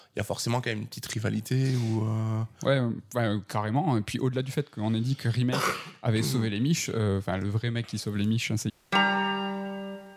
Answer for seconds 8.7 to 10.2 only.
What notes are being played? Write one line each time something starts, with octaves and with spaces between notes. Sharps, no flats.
G3 A#5